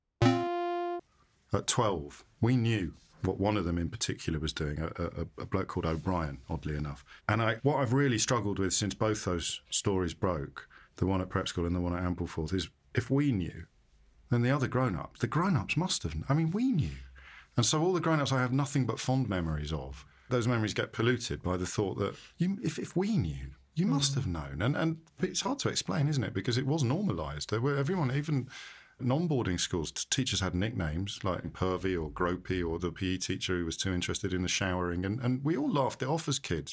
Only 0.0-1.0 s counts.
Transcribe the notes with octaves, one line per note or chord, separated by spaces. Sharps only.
A#2 C4 F4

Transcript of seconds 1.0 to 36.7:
at twelve, we knew what one of them in particular was doing, a, a, a, bloke called O'Brien, oddly enough. And I, what I've really struggled with since both those stories broke, the one at prep school and the one at Ampleforth, is if we knew, then the other grown ups, the grown ups must have. I mean, we knew. And so all the grown ups I have nothing but fond memories of those memories get polluted by the thought that you, if, if we knew, you must hmm. have known. And, and it's hard to explain, isn't it? Because it was normalised. There were everyone, even non-boarding schools, teachers had nicknames like Pervy or Gropey or the PE teacher who was too interested in the showering, and, and we all laughed it off as kids.